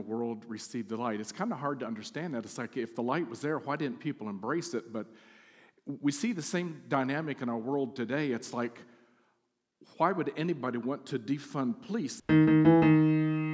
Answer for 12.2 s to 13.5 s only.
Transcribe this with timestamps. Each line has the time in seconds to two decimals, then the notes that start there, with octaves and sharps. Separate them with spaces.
12.29 D#3
12.47 D#3
12.65 E3
12.82 D#3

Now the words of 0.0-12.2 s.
the world received the light. It's kind of hard to understand that. It's like if the light was there, why didn't people embrace it? But we see the same dynamic in our world today. It's like, why would anybody want to defund police?